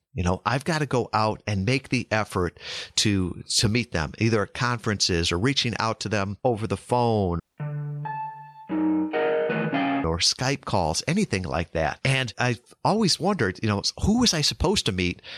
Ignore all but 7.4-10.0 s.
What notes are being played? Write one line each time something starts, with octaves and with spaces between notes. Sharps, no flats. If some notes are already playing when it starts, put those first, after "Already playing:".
D3
A5
F#2 D#4
G#4 A#4 D#5 F#5
E2 D#3 F#3 A3 B4
C3 C#4 F5 G5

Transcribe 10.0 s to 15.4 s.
or Skype calls, anything like that. And I've always wondered, you know, who was I supposed to meet